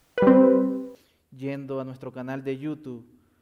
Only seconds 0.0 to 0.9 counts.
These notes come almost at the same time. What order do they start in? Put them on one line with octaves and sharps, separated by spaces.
B4 G3 C4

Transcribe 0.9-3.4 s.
yendo a nuestro canal de YouTube,